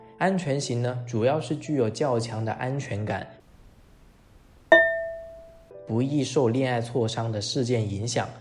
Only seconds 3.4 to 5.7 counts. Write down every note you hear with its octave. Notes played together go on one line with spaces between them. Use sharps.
E5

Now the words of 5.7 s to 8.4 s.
不易受恋爱挫伤的事件影响。